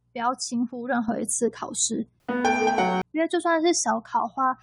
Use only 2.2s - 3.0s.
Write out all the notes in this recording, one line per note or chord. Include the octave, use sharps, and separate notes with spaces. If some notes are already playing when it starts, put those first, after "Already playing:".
B3
A3 G5
A3
G5
F#3 F#5